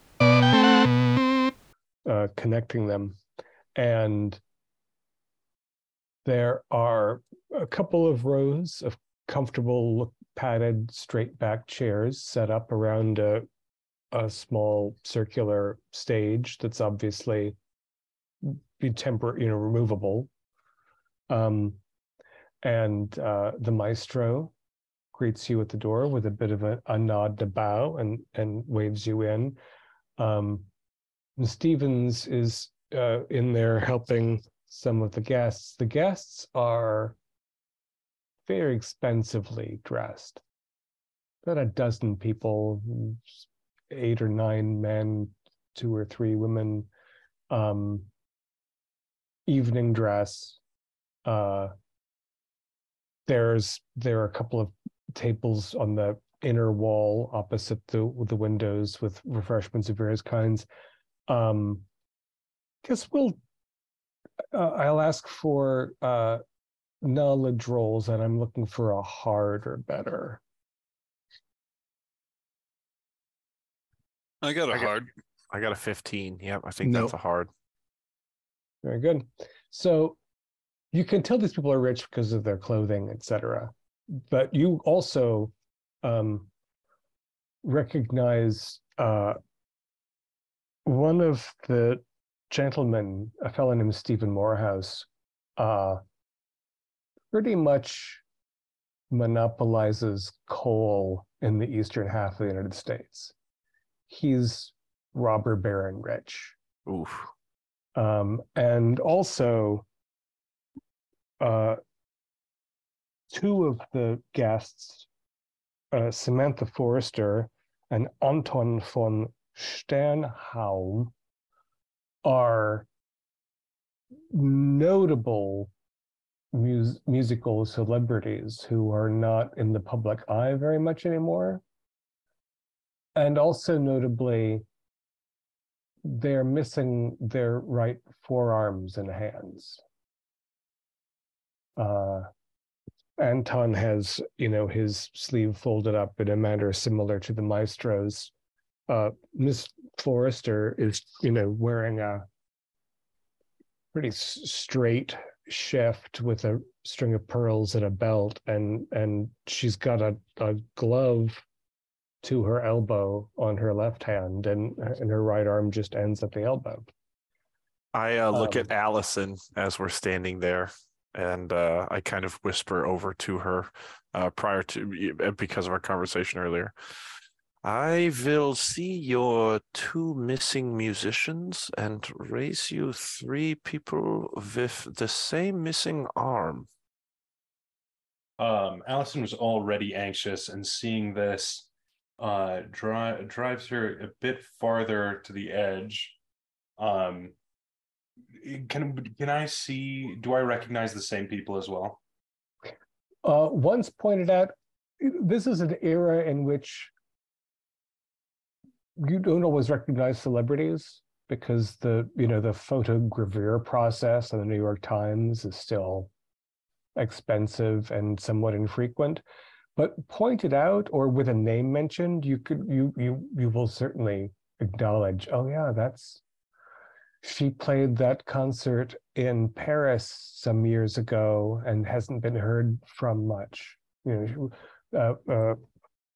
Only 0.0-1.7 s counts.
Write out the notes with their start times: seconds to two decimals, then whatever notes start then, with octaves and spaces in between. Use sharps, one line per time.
0.20 B2 D5
0.42 G5
0.53 A3 C4
0.64 F#5
0.85 B2
1.17 C4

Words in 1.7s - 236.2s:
uh, connecting them. And there are a couple of rows of comfortable look- padded straight back chairs set up around a, a small circular stage that's obviously be tempor you know removable um and uh the maestro greets you at the door with a bit of a, a nod to bow and and waves you in um stevens is uh in there helping some of the guests the guests are very expensively dressed. About a dozen people, eight or nine men, two or three women, um, evening dress. Uh, there's there are a couple of tables on the inner wall opposite the the windows with refreshments of various kinds. Um, guess we'll. Uh, I'll ask for uh, knowledge rolls and I'm looking for a hard or better. I got a I got- hard. I got a 15. Yep, I think No. that's a hard. Very good. So you can tell these people are rich because of their clothing, etc. But you also um, recognize uh, one of the gentlemen, a fellow named Stephen Morehouse, uh, pretty much monopolizes coal in the eastern half of the United States. He's robber baron rich. Oof. Um, and also, uh, two of the guests, uh, Samantha Forrester and Anton von Sternhaum, are notable mus- musical celebrities who are not in the public eye very much anymore. And also, notably, they're missing their right forearms and hands. Uh, Anton has, you know, his sleeve folded up in a manner similar to the maestro's. Uh, Miss Forrester is, you know, wearing a pretty s- straight shift with a string of pearls and a belt, and and she's got a, a glove to her elbow on her left hand, and and her right arm just ends at the elbow. I uh, look Um, at Allison as we're standing there, and uh, I kind of whisper over to her uh, prior to because of our conversation earlier. I will see your two missing musicians and raise you three people with the same missing arm. Um, Allison was already anxious, and seeing this uh, dri- drives her a bit farther to the edge. Um, can can I see? Do I recognize the same people as well? Uh, once pointed out, this is an era in which you don't always recognize celebrities because the you know the photogravure process in the New York Times is still expensive and somewhat infrequent. But pointed out or with a name mentioned, you could you you you will certainly acknowledge. Oh yeah, that's she played that concert in Paris some years ago and hasn't been heard from much. You know, uh, uh,